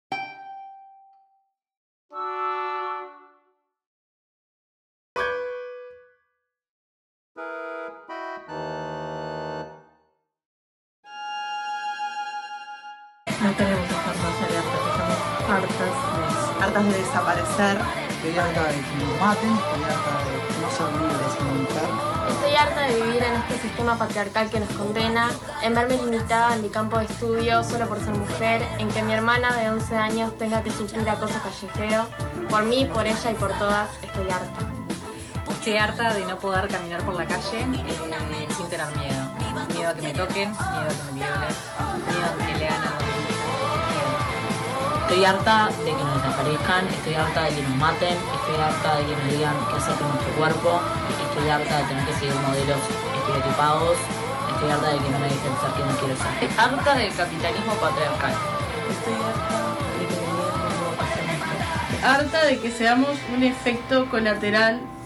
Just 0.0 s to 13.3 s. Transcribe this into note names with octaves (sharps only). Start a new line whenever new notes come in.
G5
D4 F#4 C#6 E6
B4 C#6 D6 G6 G#6
E4 G#4 A#4 B4
E4 F#4 D#5 G5 B5
D#2 D#3 E3 D#4 A5 F#6
G#5 F6 G6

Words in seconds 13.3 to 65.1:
No queremos estar más alertas, estamos hartas de eso. Hartas de desaparecer. Estoy harta de que nos maten, estoy harta de no ser libres como mujer. Estoy harta de vivir en este sistema patriarcal que nos condena, en verme limitada en mi campo de estudio solo por ser mujer, en que mi hermana de 11 años tenga que sufrir acoso callejero. Por mí, por ella y por todas, estoy harta. Estoy harta de no poder caminar por la calle eh, sin tener miedo. Miedo a que me toquen, miedo a que me violen, miedo a que le hagan algo. Estoy harta de que nos desaparezcan, estoy harta de que nos maten, estoy harta de que nos digan qué hacer con nuestro cuerpo, estoy harta de tener que seguir modelos estereotipados, estoy harta de que no me dejen ser quien no quiero ser. Estoy harta del capitalismo patriarcal. Estoy harta de que me Harta de que seamos un efecto colateral